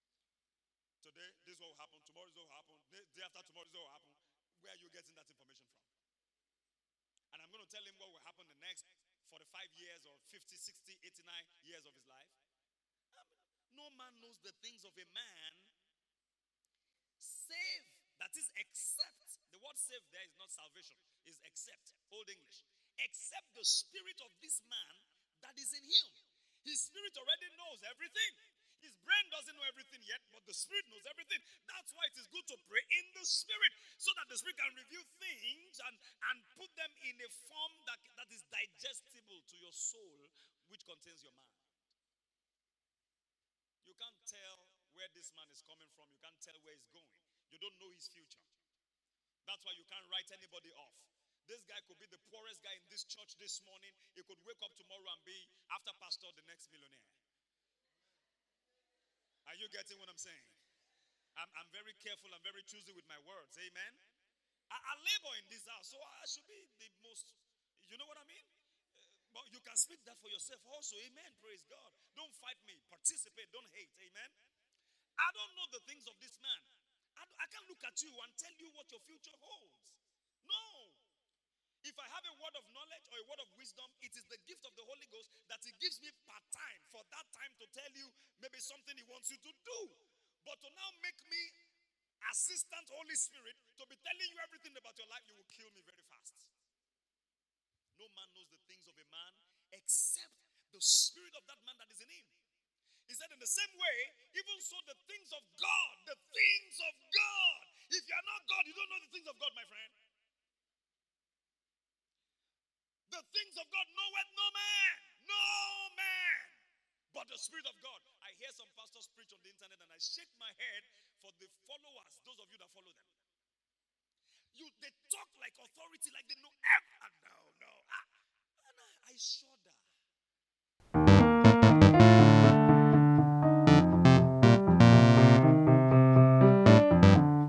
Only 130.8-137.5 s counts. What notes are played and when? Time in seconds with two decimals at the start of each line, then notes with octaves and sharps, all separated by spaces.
130.94 D#2
131.07 G2
131.19 A#3
131.44 A2 A#3
131.63 A2
131.69 D#3
131.82 G2
131.94 F4
132.00 A2
132.19 D3
132.44 A3
132.69 D3
132.93 D3
133.18 D3
133.42 D#4
133.67 F2 D3
133.93 F2
134.05 C3
134.17 C3
134.42 A#2 G3
134.67 F2
134.80 A#2
134.92 C3
135.17 C3
135.42 D#3
135.67 C3
135.91 C3
136.16 C3
136.41 G3
136.66 A2 D4
136.91 F2
137.03 G2
137.16 D3